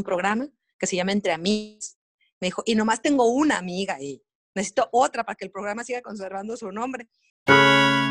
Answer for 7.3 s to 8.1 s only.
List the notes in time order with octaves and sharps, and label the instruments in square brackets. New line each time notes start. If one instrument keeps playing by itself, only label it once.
[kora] C#3 A3 G#4 [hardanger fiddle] C#5 [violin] B5 [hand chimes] F6 F#6 C#7